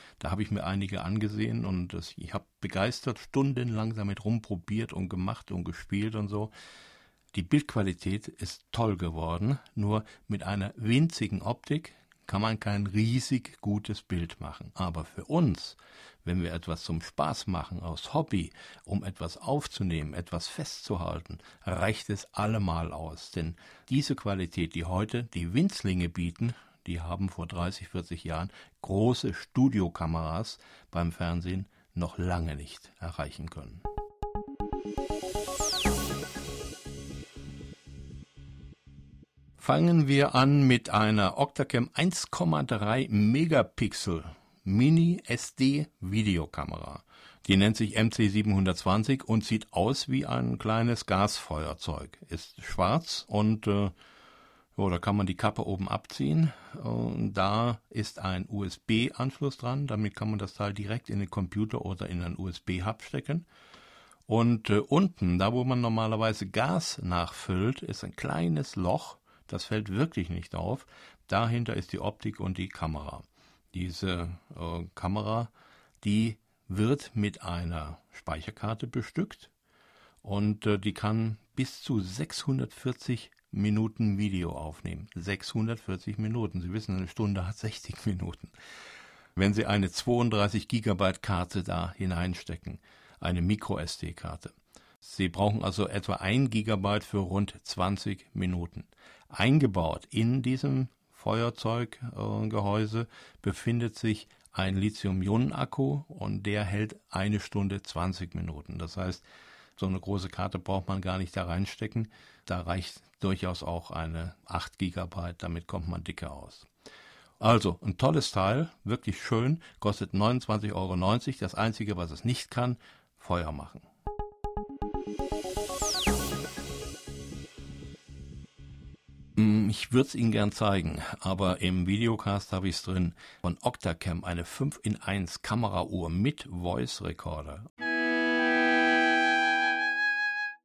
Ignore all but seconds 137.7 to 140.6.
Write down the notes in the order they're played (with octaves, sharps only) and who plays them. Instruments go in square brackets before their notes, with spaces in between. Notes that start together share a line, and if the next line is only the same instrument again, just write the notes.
[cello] B3 E4 [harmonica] G#5
[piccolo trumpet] G5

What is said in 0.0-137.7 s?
da habe ich mir einige angesehen und das, ich habe begeistert stundenlang damit rumprobiert und gemacht und gespielt und so. Die Bildqualität ist toll geworden, nur mit einer winzigen Optik kann man kein riesig gutes Bild machen. Aber für uns, wenn wir etwas zum Spaß machen, aus Hobby, um etwas aufzunehmen, etwas festzuhalten, reicht es allemal aus. Denn diese Qualität, die heute die Winzlinge bieten, die haben vor 30, 40 Jahren große Studiokameras beim Fernsehen noch lange nicht erreichen können. Fangen wir an mit einer Octacam 1,3 Megapixel Mini SD Videokamera. Die nennt sich MC720 und sieht aus wie ein kleines Gasfeuerzeug. Ist schwarz und äh, oh, da kann man die Kappe oben abziehen. Und da ist ein USB-Anschluss dran. Damit kann man das Teil direkt in den Computer oder in einen USB-Hub stecken. Und äh, unten, da wo man normalerweise Gas nachfüllt, ist ein kleines Loch das fällt wirklich nicht auf. Dahinter ist die Optik und die Kamera. Diese äh, Kamera, die wird mit einer Speicherkarte bestückt und äh, die kann bis zu 640 Minuten Video aufnehmen. 640 Minuten. Sie wissen, eine Stunde hat 60 Minuten. Wenn Sie eine 32 Gigabyte Karte da hineinstecken, eine Micro SD Karte, Sie brauchen also etwa ein Gigabyte für rund 20 Minuten. Eingebaut in diesem Feuerzeuggehäuse befindet sich ein Lithium-Ionen-Akku und der hält eine Stunde 20 Minuten. Das heißt, so eine große Karte braucht man gar nicht da reinstecken. Da reicht durchaus auch eine 8 Gigabyte, damit kommt man dicker aus. Also, ein tolles Teil, wirklich schön, kostet 29,90 Euro. Das einzige, was es nicht kann, Feuer machen. Ich würde es Ihnen gern zeigen, aber im Videocast habe ich es drin. Von Octacam, eine 5 in 1 Kamerauhr mit Voice Recorder.